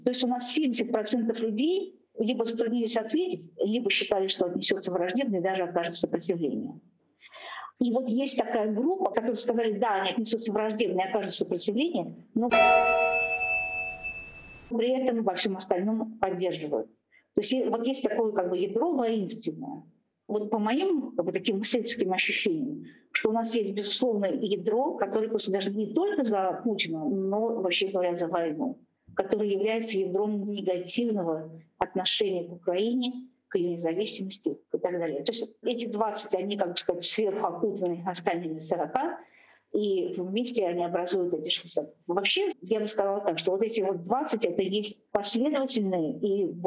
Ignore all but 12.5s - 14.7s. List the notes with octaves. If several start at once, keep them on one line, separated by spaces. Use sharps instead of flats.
A#4 E5 F#5 E7